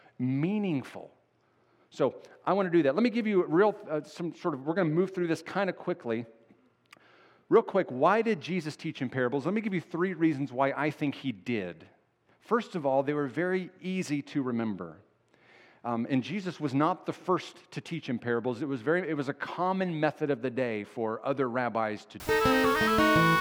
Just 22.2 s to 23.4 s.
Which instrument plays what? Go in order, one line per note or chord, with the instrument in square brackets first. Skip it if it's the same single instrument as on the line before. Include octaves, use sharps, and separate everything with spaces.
[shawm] D#4 [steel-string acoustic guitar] A4
[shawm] E4
[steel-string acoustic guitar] C4
[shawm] D#4
[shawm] C#4 [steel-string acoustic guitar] A4
[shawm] D#4
[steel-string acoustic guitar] A3
[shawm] E4
[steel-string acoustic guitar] D#4 [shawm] F#4
[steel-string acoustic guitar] E3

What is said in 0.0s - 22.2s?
meaningful. So I want to do that. Let me give you a real, uh, some sort of, we're going to move through this kind of quickly. Real quick, why did Jesus teach in parables? Let me give you three reasons why I think he did. First of all, they were very easy to remember. Um, and Jesus was not the first to teach in parables. It was, very, it was a common method of the day for other rabbis to